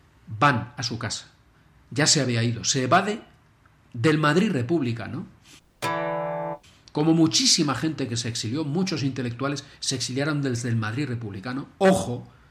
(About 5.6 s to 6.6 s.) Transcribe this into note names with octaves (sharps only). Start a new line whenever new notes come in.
D3 E3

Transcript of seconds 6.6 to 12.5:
como muchísima gente que se exilió, muchos intelectuales se exiliaron desde el Madrid republicano. Ojo,